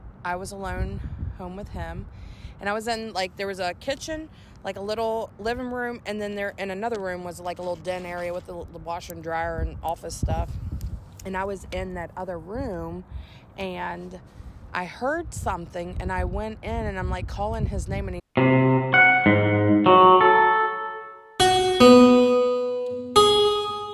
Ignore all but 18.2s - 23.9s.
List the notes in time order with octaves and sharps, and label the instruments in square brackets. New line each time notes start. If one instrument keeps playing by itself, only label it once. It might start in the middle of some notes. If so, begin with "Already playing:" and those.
[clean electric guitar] C3
F#5
G#2
F#3
A4
[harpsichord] F#4
B3
G#4